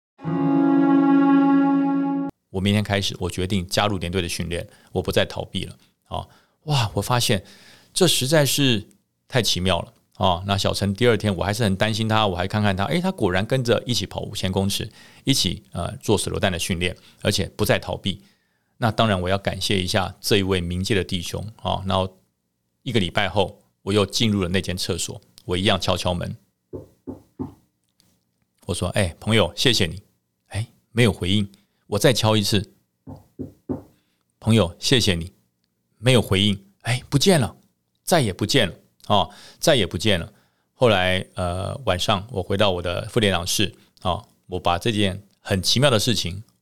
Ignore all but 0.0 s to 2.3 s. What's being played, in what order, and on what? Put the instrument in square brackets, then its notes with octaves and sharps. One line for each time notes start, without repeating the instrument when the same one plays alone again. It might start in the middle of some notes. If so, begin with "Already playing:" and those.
[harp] E3 F3 [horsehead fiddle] C#4